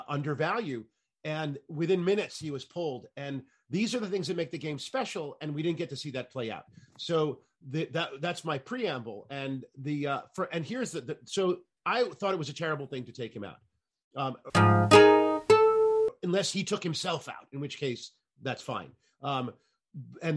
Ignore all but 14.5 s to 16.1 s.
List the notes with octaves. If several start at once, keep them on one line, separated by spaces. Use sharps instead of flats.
G#2 F3
D#4 G#4 A#4
A4